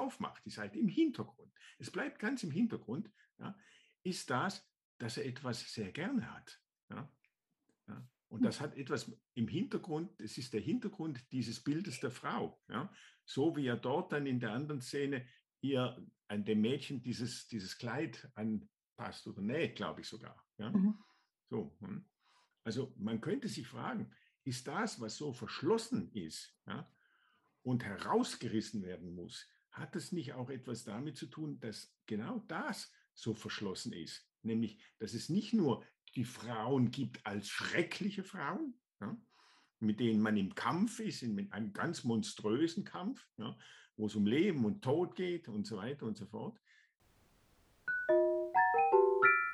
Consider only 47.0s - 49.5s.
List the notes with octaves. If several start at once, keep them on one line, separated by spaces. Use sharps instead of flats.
F#6
F4 D#5
F#5 A#5 G#6 A6
A#4 G5 D#7
F#4 G4 B4 A5
E6 F6 A6 B6 D7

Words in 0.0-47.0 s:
aufmacht, die Seite im Hintergrund, es bleibt ganz im Hintergrund, ja, ist das, dass er etwas sehr gerne hat. Ja, ja. Und das hat etwas im Hintergrund, es ist der Hintergrund dieses Bildes der Frau. Ja, so wie er dort dann in der anderen Szene ihr an dem Mädchen dieses, dieses Kleid anpasst oder näht, glaube ich sogar. Ja. Mhm. So, hm. also man könnte sich fragen, ist das, was so verschlossen ist ja, und herausgerissen werden muss, hat es nicht auch etwas damit zu tun, dass genau das so verschlossen ist? Nämlich, dass es nicht nur die Frauen gibt als schreckliche Frauen, ja, mit denen man im Kampf ist, in einem ganz monströsen Kampf, ja, wo es um Leben und Tod geht und so weiter und so fort.